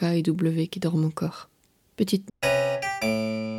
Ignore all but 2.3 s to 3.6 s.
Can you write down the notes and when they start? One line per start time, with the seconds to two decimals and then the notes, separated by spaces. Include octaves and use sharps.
2.43 C3 C#4 B4 A#5
2.82 G4
3.02 A2 D6